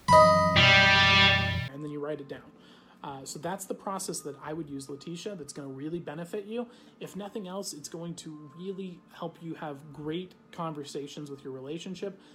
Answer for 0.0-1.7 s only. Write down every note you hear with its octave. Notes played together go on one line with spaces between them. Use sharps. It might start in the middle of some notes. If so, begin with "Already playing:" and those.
F#2 E3 F3 D#5 B5
F#2 B2 E3 G3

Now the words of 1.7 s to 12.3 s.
and then you write it down. Uh, so that's the process that I would use, Letitia. That's going to really benefit you. If nothing else, it's going to really help you have great conversations with your relationship